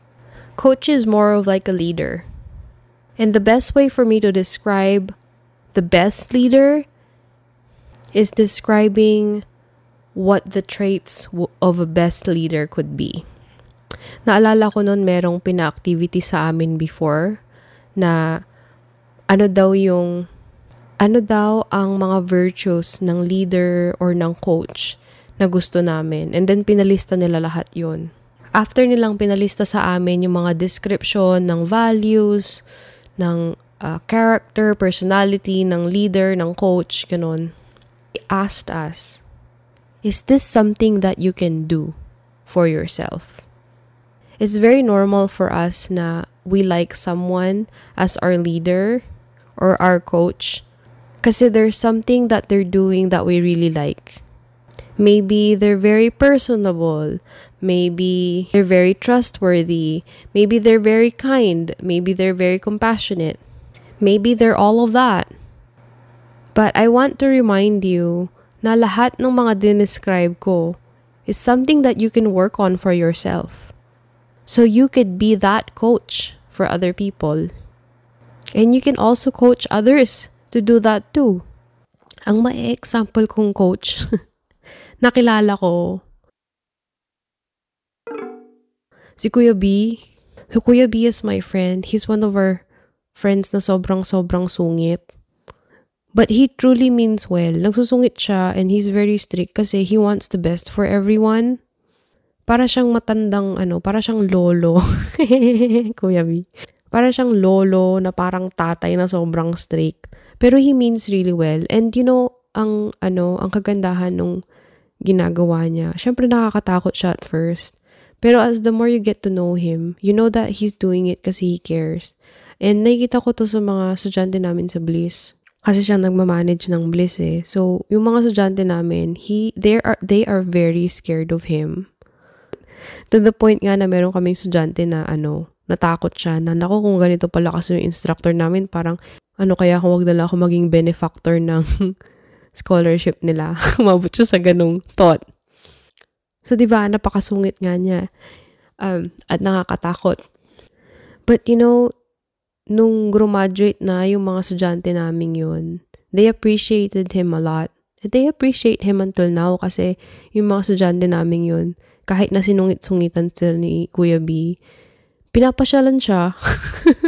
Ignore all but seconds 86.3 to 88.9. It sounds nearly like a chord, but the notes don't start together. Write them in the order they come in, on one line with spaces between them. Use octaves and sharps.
A#4 D4 A4 G4 B3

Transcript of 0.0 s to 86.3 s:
Coach is more of like a leader. And the best way for me to describe the best leader is describing what the traits of a best leader could be. Naalala ko noon merong pina-activity sa amin before na ano daw yung ano daw ang mga virtues ng leader or ng coach na gusto namin. And then pinalista nila lahat yon. After nilang pinalista sa amin yung mga description ng values, ng uh, character, personality ng leader, ng coach, ganun asked us, Is this something that you can do for yourself? It's very normal for us na we like someone as our leader or our coach kasi there's something that they're doing that we really like. Maybe they're very personable. Maybe they're very trustworthy. Maybe they're very kind. Maybe they're very compassionate. Maybe they're all of that. But I want to remind you na lahat ng mga dinescribe ko is something that you can work on for yourself. So you could be that coach for other people. And you can also coach others to do that too. Ang ma-example kong coach, nakilala ko,